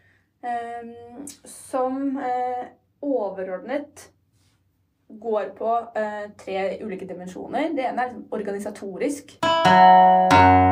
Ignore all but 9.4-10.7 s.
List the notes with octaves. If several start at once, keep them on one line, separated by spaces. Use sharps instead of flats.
E4
F#3
F#2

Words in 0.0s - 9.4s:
Ehm, som eh, overordnet går på uh, tre ulike dimensjoner. Det ene er liksom organisatorisk.